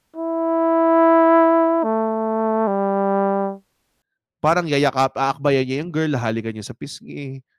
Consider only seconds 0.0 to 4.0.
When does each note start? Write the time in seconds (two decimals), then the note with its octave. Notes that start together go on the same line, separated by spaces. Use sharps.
0.16 E4
1.84 A3
2.67 G3